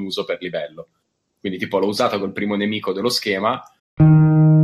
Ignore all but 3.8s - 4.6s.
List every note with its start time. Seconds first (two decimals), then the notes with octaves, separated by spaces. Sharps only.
4.00 D#3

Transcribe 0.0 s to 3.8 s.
uso per livello. Quindi tipo l'ho usata col primo nemico dello schema